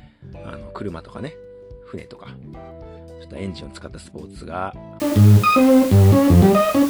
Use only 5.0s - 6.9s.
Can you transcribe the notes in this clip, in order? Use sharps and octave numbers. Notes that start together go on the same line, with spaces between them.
D4
G#2
D#6
C4
G2
C#4
F2
G3
D#5
C#4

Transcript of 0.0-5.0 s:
あの、車とかね、船とか、そういったエンジンを使ったスポーツが